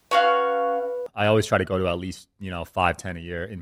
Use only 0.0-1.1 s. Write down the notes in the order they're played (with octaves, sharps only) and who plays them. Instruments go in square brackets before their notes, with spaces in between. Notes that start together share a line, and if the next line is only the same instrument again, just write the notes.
[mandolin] C#4 F#4 F5 [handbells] B4